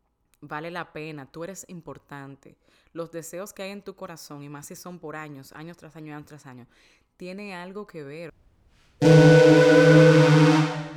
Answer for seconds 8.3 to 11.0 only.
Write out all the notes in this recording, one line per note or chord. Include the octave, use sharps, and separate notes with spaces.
D3 D#3 B4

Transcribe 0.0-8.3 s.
Vale la pena, tú eres importante. Los deseos que hay en tu corazón, y más si son por años, años tras año, años tras año, tiene algo que ver.